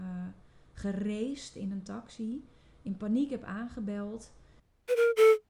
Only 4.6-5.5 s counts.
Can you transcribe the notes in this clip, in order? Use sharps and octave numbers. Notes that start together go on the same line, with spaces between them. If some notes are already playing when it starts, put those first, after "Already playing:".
B4
A#4
A4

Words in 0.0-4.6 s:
uh, in een taxi. In paniek heb aangebeld